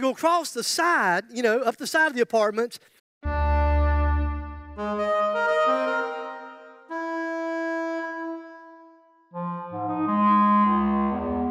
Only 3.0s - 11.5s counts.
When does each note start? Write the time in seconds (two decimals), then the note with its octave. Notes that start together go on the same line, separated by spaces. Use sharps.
3.25 D2 D4
4.78 G#3
4.98 D#5
5.34 A#4
5.47 D#5
5.67 C4
5.86 A#4
6.90 E4
9.34 F3
9.73 G#2
9.89 D#4
10.07 G#3
10.65 C#2
11.11 E2